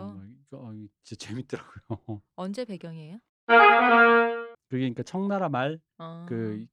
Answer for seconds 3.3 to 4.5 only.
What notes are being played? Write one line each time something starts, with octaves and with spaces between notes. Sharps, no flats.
A#3
G#4
A#3
B3
A#3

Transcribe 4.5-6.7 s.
그게 그러니까 청나라 말 어. 그,